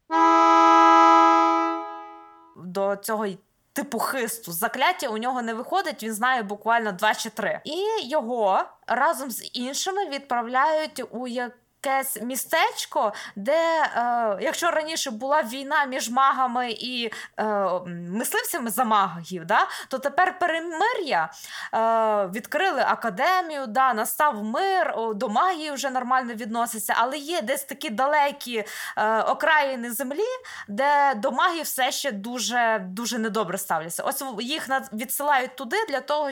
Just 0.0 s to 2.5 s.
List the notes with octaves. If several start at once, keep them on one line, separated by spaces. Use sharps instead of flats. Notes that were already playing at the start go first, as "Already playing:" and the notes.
E4 G#4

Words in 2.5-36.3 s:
до цього типу хисту. Закляття у нього не виходить, він знає буквально два чи три. І його разом з іншими відправляють у як якесь містечко, де, е, якщо раніше була війна між магами і е, мисливцями за магів, да, то тепер перемир'я е, відкрили академію, да, настав мир, до магії вже нормально відноситься, але є десь такі далекі е, окраїни землі, де до магії все ще дуже дуже недобре ставляться. Ось їх відсилають туди для того,